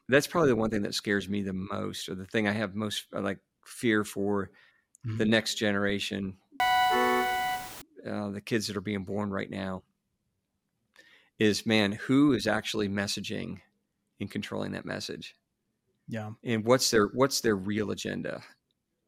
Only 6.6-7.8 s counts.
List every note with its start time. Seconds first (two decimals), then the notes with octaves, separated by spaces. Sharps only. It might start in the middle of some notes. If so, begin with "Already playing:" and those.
Already playing: F#5 B5
6.91 B3 F#4 A4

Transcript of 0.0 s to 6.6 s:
That's probably the one thing that scares me the most, or the thing I have most uh, like fear for the Mhm. next generation,